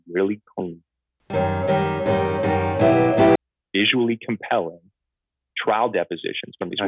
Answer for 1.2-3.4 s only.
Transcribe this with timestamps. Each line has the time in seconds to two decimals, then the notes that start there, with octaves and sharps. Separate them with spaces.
1.30 F#2 D#3 G3
1.68 F#2 D#3 G3
2.06 F#2 D#3 G3
2.43 F#2 D#3 G3
2.79 B2 F#3 B3 E4 G4
3.17 B2 F#3 B3 E4 G4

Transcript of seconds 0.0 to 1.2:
really clean,